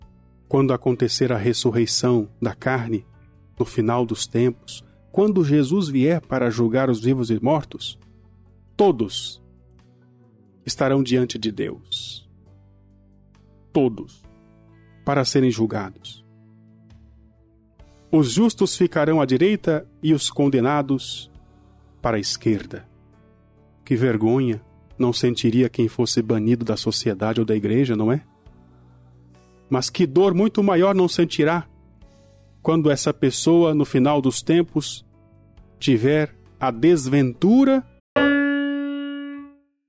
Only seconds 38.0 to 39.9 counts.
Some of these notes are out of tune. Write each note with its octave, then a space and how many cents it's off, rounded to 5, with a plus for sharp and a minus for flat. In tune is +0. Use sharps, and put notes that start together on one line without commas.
C#4 +40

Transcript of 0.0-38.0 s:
Quando acontecer a ressurreição da carne, no final dos tempos, quando Jesus vier para julgar os vivos e mortos, todos estarão diante de Deus. Todos, para serem julgados. Os justos ficarão à direita e os condenados para a esquerda. Que vergonha não sentiria quem fosse banido da sociedade ou da igreja, não é? Mas que dor muito maior não sentirá quando essa pessoa, no final dos tempos, tiver a desventura